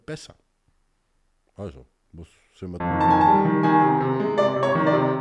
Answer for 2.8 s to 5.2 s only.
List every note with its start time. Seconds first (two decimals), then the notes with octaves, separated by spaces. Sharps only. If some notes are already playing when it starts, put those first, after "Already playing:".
Already playing: F2
2.90 D#3
3.01 A5
3.08 D#3 G#5
3.21 A5
3.27 G3
3.45 D#3
3.63 D#3 G#5
3.82 C3
4.00 C3
4.20 G#3
4.38 C3 D5
4.56 C3
4.63 C#5
4.75 D#3
4.87 D5
4.93 C3